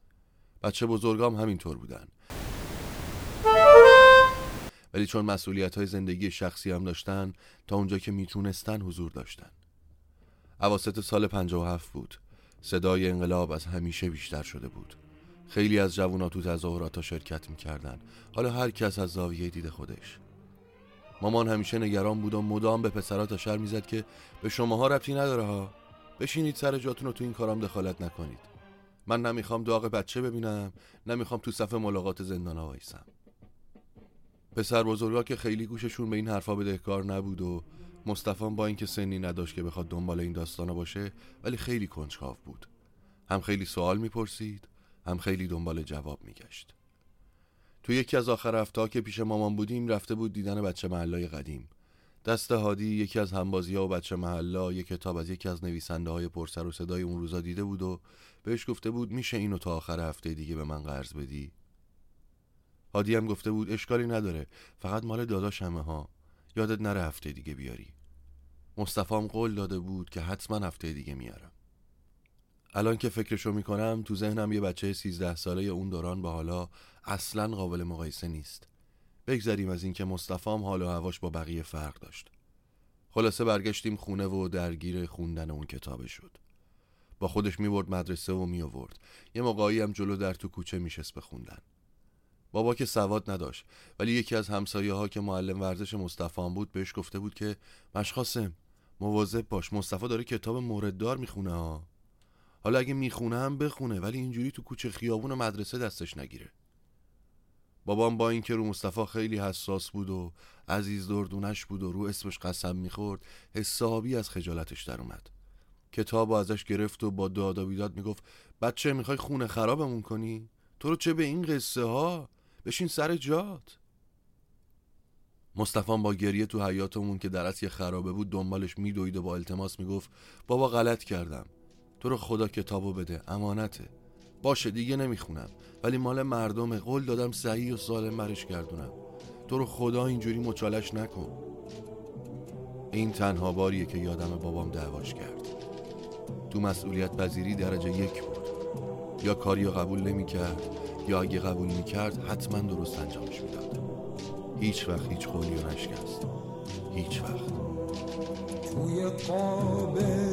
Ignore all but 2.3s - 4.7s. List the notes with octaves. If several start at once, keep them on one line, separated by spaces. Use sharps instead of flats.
A4
E5
D5
A#4
C5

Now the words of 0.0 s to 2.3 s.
بچه بزرگام همینطور بودن